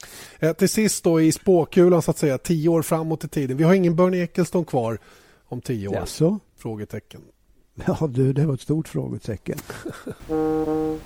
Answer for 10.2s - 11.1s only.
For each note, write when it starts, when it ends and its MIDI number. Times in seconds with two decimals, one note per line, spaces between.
10.30 10.63 51
10.66 10.93 51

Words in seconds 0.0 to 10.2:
Eh, till sist då i spåkulan så att säga, tio år framåt i tiden. Vi har ingen Bernie Eccleston kvar om tio år? Jaså? Frågetecken. Ja du, det var ett stort frågetecken.